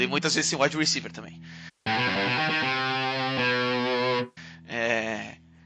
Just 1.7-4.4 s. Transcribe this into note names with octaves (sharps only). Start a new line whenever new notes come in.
A2
B2
F#2
G2
B2
D#3
D#3
C3
B2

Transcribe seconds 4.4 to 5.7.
É.